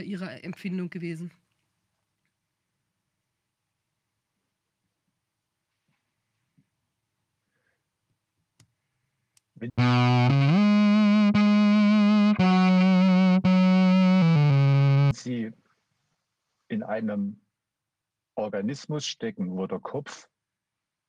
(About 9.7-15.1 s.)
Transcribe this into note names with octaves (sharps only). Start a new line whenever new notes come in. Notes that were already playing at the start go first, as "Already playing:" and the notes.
B2
C#3
G#3
G#3
F#3
F#3
E3
D3
C#3